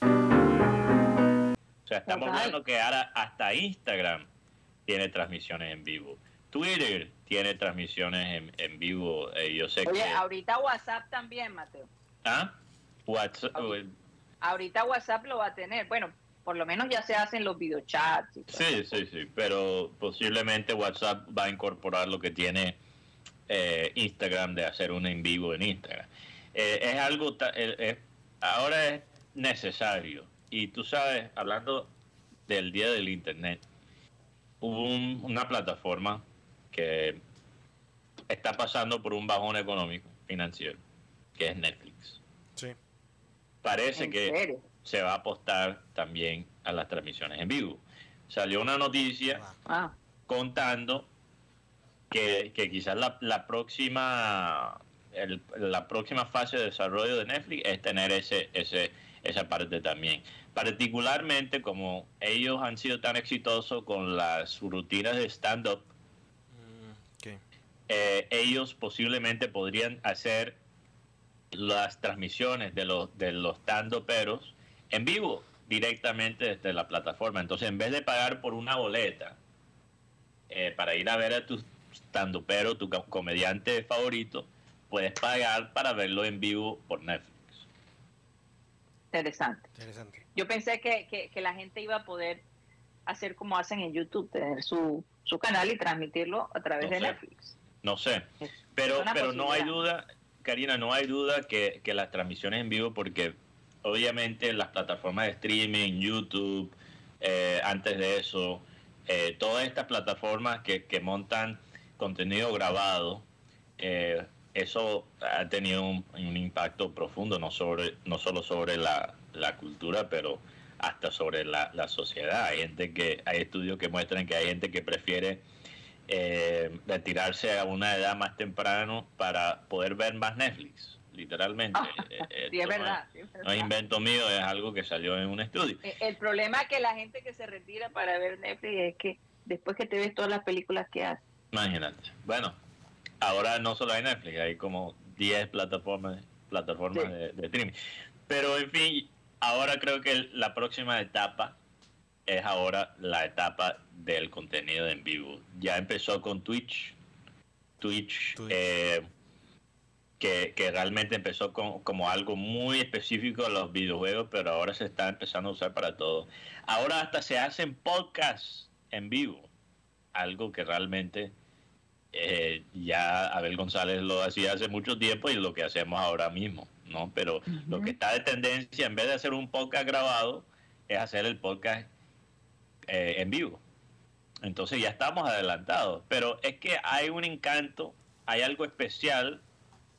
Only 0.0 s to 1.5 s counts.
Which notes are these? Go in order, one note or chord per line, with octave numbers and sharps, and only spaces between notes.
B2 G3 D4
D#2 D3 G3 C4 F4
B1 B2 G#3
B2 G#3 C4 D#4
B2 B3 D#4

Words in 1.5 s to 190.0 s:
o sea, estamos hablando que ahora hasta Instagram tiene transmisiones en vivo. Twitter tiene transmisiones en, vivo. Eh, yo sé Oye, ahorita WhatsApp también, Mateo. ¿Ah? WhatsApp. Ahorita WhatsApp lo va a tener. Bueno, por lo menos ya se hacen los videochats. sí, sí, sí. Pero posiblemente WhatsApp va a incorporar lo que tiene eh, Instagram de hacer un en vivo en Instagram. Eh, es algo. ahora es necesario y tú sabes, hablando del día del Internet, hubo una plataforma que está pasando por un bajón económico, financiero, que es Netflix. Parece que se va a apostar también a las transmisiones en vivo. Salió una noticia ah. contando que, quizás la, la próxima la próxima fase de desarrollo de Netflix es tener ese, ese esa parte también. Particularmente como ellos han sido tan exitosos con las rutinas de stand-up, mm, eh, ellos posiblemente podrían hacer las transmisiones de los, de los stand-uperos en vivo directamente desde la plataforma. Entonces, en vez de pagar por una boleta eh, para ir a ver a tu stand-upero, tu comediante favorito, puedes pagar para verlo en vivo por Netflix. Interesante. Yo pensé que, que, la gente iba a poder hacer como hacen en YouTube, tener su, su canal y transmitirlo a través de Netflix. No sé, pero, pero no hay duda, Karina, no hay duda que, que las transmisiones en vivo, porque obviamente las plataformas de streaming, YouTube, eh, antes de eso, eh, todas estas plataformas que, que montan contenido grabado, eh, eso ha tenido un, impacto profundo, no, sobre, no solo sobre la, cultura, pero hasta sobre la, sociedad. Hay gente que, hay estudios que muestran que hay gente que prefiere eh, retirarse a una edad más temprano para poder ver más Netflix, literalmente. Ah, eh, sí, es verdad, no, es invento mío, es algo que salió en un estudio. Eh, el problema es que la gente que se retira para ver Netflix es que después que te ves todas las películas que hace. Imagínate. Bueno, ahora no solo hay Netflix, hay como 10 plataformas, plataformas de, streaming. Pero en fin, ahora creo que la próxima etapa es ahora la etapa del contenido en vivo. Ya empezó con Twitch. Twitch, eh, que, realmente empezó como algo muy específico a los videojuegos, pero ahora se está empezando a usar para todo. Ahora hasta se hacen podcasts en vivo, algo que realmente eh, ya Abel González lo hacía hace mucho tiempo y lo que hacemos ahora mismo, ¿no? Pero lo que está de tendencia, en vez de hacer un podcast grabado, es hacer el podcast eh, en vivo. Entonces ya estamos adelantados, pero es que hay un encanto, hay algo especial